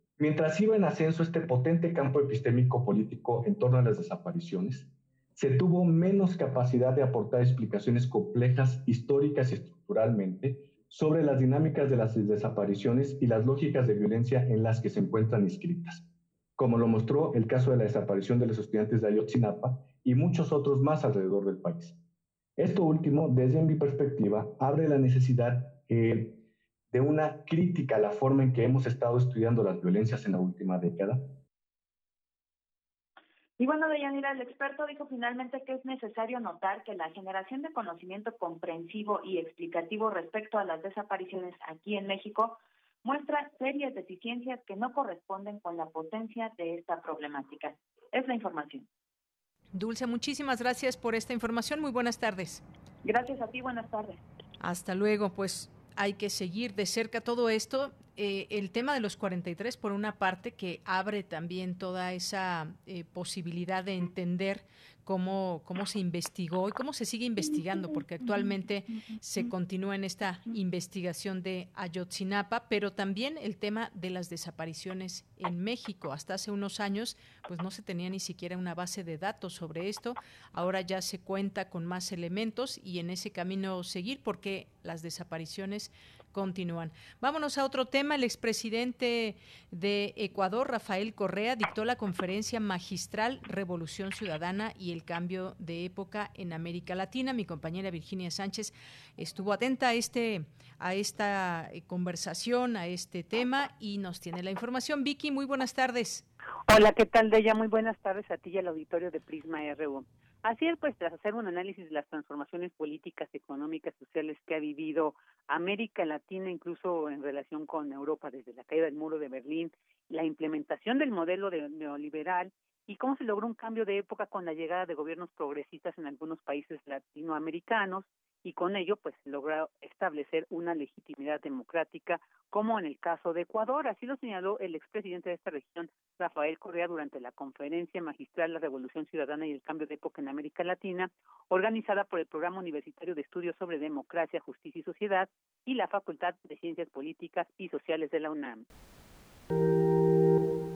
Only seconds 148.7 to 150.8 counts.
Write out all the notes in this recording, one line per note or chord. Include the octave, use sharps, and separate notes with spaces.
E3 G4 A#4